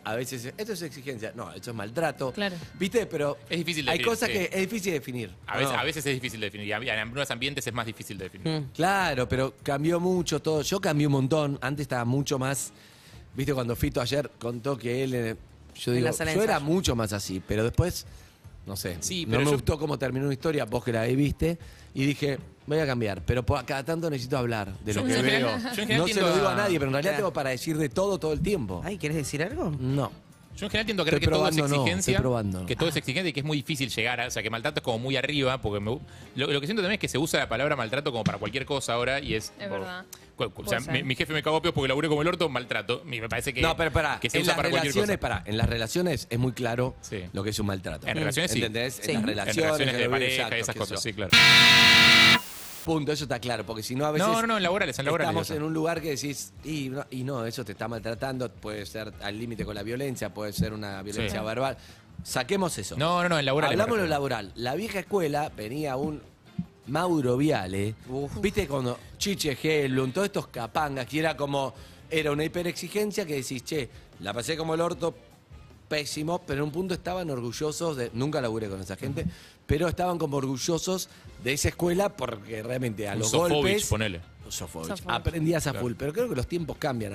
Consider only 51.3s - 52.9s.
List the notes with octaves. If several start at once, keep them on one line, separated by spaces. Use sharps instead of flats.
A#3 E4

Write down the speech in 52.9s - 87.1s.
Punto, eso está claro, porque si no a veces No, no, no, en laborales, en laborales. estamos en un lugar que decís, y no, y no, eso te está maltratando, puede ser al límite con la violencia, puede ser una violencia Sí. verbal. Saquemos eso. No, no, no, en laborales. Hablamos de lo laboral. La vieja escuela venía un Mauro Viale. ¿Viste cuando Chiche Helun, todos estos capangas, que era como. Era una hiperexigencia que decís, che, la pasé como el orto, pésimo, pero en un punto estaban orgullosos de. Nunca laburé con esa gente, pero estaban como orgullosos de esa escuela porque realmente a Un los Sofovich, golpes. ponele. Sofovich. Sofovich. Aprendías a Claro. full, pero creo que los tiempos cambian.